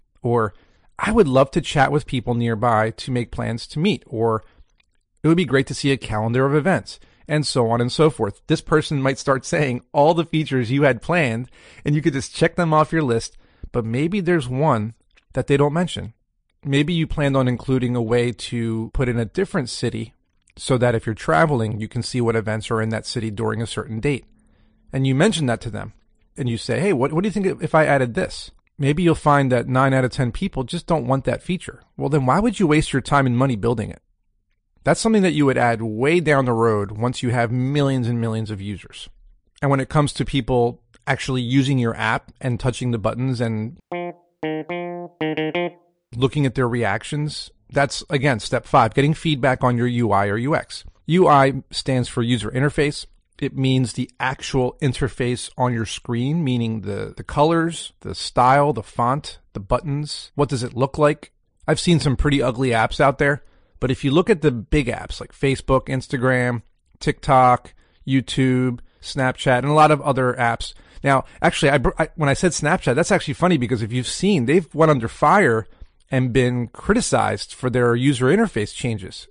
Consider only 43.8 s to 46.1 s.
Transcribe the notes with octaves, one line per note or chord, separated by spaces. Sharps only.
F3
D#3
F3
D#3
D#3
F3